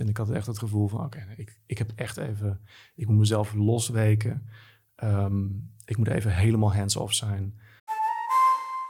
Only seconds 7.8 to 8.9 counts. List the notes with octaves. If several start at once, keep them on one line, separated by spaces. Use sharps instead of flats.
A5
A5
A#5
C6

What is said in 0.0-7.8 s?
En ik had echt het gevoel van, oké, ik, ik heb echt even, ik moet mezelf losweken. Um, ik moet even helemaal hands-off zijn.